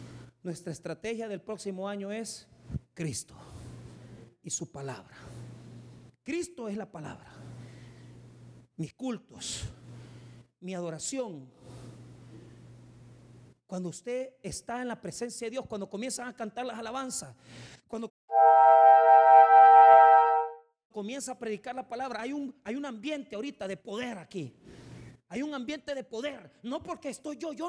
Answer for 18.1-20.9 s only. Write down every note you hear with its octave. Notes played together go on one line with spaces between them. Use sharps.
A#4 E5 G5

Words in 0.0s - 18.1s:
Nuestra estrategia del próximo año es Cristo y su palabra. Cristo es la palabra mis cultos, mi adoración. Cuando usted está en la presencia de Dios, cuando comienzan a cantar las alabanzas, cuando